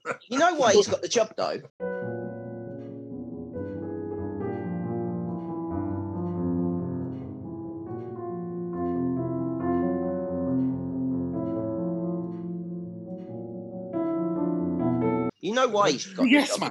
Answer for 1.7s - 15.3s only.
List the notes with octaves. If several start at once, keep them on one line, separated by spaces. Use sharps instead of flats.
F#3 B4
A#2
A#2
A#2
C#3
C#3
E2
E2
G2 B4
E3
G#4
E3
G#4
G2
A#2 G4
F3
A#2
F3
E3
E3
G2
G2
F3
F2
F3
C3
G#2
G#2
E3
G#2
A#2 F#4
A#2
F4
F3
F3
F2 F4
C3
C3 E4
E3
F2 F4
F#3
F#3
F2
C3
F2
C3
F2
A2 E4
A2
F3
F3
A2
F3
F3
A2
F#3
A#2
F#3
F#3
D3 E4
F3
F3 D4
F2
B2 E4
F#3 A4